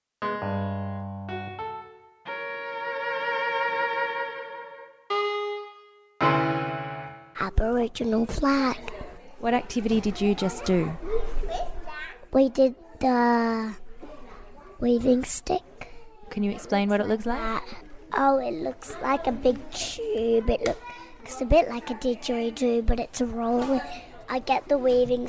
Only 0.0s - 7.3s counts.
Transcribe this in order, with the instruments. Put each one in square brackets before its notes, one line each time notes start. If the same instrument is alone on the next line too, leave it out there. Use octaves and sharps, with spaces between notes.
[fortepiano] G#3 [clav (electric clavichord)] B3
[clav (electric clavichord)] G2
[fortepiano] F#4
A4
[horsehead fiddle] A#4 C#5
[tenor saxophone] G#4
[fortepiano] D2 C3 E3 C#4 E4 C6